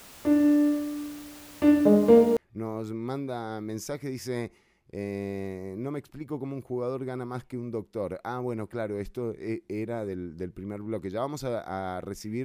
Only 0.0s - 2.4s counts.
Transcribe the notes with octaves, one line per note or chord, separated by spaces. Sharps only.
D4
D4
G#3
A#3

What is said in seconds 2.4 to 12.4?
nos manda mensaje, dice... eh, no me explico cómo un jugador gana más que un doctor. Ah, bueno, claro, esto eh, era del, del primer bloque. Ya vamos a, a recibir...